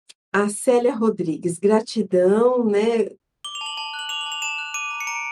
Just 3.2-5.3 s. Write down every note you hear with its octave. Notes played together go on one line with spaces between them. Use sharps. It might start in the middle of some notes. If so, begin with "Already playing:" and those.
D6 G7
F7
A5
F#7
A5
F#6
F#7
D6 F7
F#7
A5
F7
A5 E7
F#6
D6 D#7
A#5
C#7
A#5 D7